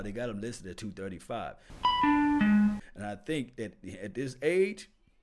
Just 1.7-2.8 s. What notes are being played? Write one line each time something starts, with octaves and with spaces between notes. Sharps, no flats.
B5
D4
G#3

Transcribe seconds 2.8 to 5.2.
And I think that at this age,